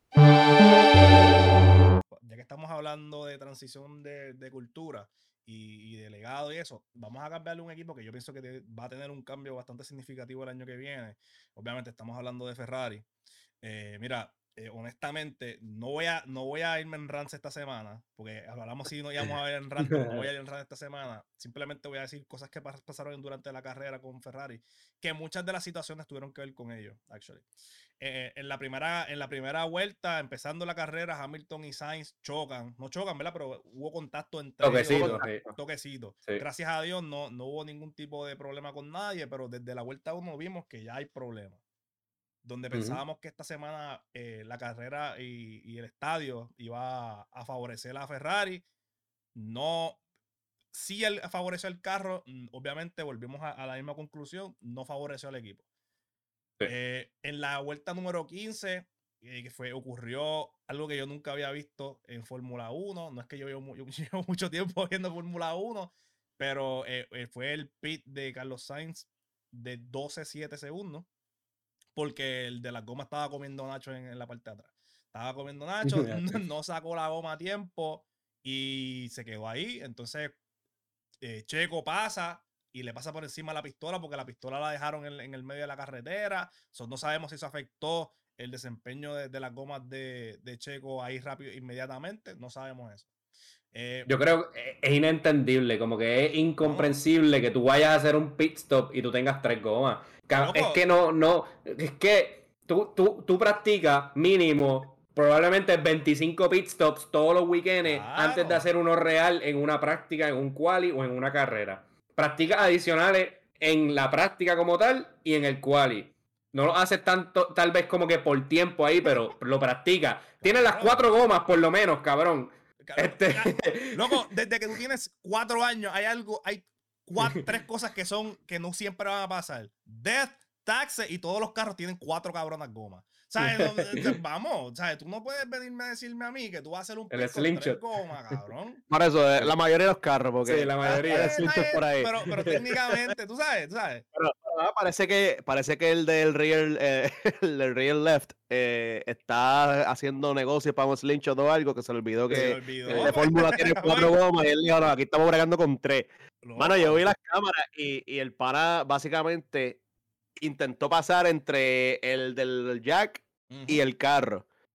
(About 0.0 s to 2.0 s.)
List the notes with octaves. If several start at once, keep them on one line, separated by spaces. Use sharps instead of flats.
D3 D4 A4 G5
G#3
F#2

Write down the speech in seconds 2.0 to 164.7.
ya que estamos hablando de transición de, de cultura y, y de legado y eso, vamos a cambiarle un equipo que yo pienso que te- va a tener un cambio bastante significativo el año que viene. Obviamente estamos hablando de Ferrari. Eh, mira, eh, honestamente, no voy, a, no voy a irme en rants esta semana, porque hablamos si no íbamos a ver en rants, pero no voy a ir en rants esta semana. Simplemente voy a decir cosas que pas- pasaron durante la carrera con Ferrari, que muchas de las situaciones tuvieron que ver con ellos, actually. Eh, en, la primera, en la primera vuelta, empezando la carrera, Hamilton y Sainz chocan, no chocan, ¿verdad? Pero hubo contacto entre ellos Toquecito, sí. toquecito. Sí. Gracias a Dios no, no hubo ningún tipo de problema con nadie, pero desde la vuelta uno vimos que ya hay problemas. Donde pensábamos que esta semana eh, la carrera y, y el estadio iba a, a favorecer a Ferrari, no. Sí el, favoreció el carro, mm, obviamente volvimos a, a la misma conclusión, no favoreció al equipo. Sí. Eh, en la vuelta número 15, eh, que fue, ocurrió algo que yo nunca había visto en Fórmula 1. No es que yo llevo, yo llevo mucho tiempo viendo Fórmula 1, pero fue el pit de Carlos Sainz de 12-7 segundos, porque el de la goma estaba comiendo Nacho en, en la parte de atrás. Estaba comiendo Nacho, Ya no, sacó la goma a tiempo y se quedó ahí. Entonces, eh, Checo pasa y le pasa por encima la pistola porque la pistola la dejaron en, en el medio de la carretera. So, no sabemos si eso afectó el desempeño de, de las gomas de, de Checo ahí rápido, inmediatamente. No sabemos eso. Eh, Yo creo que es inentendible, como que es incomprensible que tú vayas a hacer un pit stop y tú tengas tres gomas. Es que no, no, es que tú, tú, tú practicas mínimo probablemente 25 pit stops todos los weekends Claro. antes de hacer uno real en una práctica, en un quali o en una carrera. Practicas adicionales en la práctica como tal y en el quali. No lo haces tanto, tal vez como que por tiempo ahí, pero lo practicas. Tienes las cuatro gomas por lo menos, cabrón. Este- Loco, desde que tú tienes cuatro años, hay algo, hay cuatro, tres cosas que son, que no siempre van a pasar. Death, taxes y todos los carros tienen cuatro cabronas gomas. ¿Sabes? No, Vamos, ¿sabes? Tú no puedes venirme a decirme a mí que tú vas a hacer un El slingshot. tres gomas, cabrón. Por eso, eh, la mayoría de los carros, porque Sí, la mayoría. slingshot eh, por ahí. Pero, pero técnicamente, tú sabes, tú sabes. Ah, parece que parece que el del real eh, el del real left eh, está haciendo negocios para un slingshot o algo que se le olvidó Se que el de fórmula tiene cuatro gomas y él dijo no aquí estamos bregando con tres Loco. Mano, yo vi las cámaras y, y el pana básicamente intentó pasar entre el del jack y el carro.